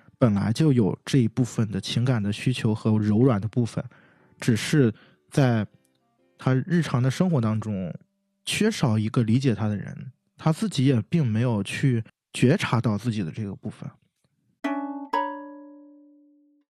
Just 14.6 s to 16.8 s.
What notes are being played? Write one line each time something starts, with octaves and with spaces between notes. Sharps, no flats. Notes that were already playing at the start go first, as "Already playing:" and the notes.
C#4 D4 E5
D4 C#5 A#5 B5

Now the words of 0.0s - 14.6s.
本来就有这一部分的情感的需求和柔软的部分，只是在他日常的生活当中缺少一个理解他的人，他自己也并没有去觉察到自己的这个部分。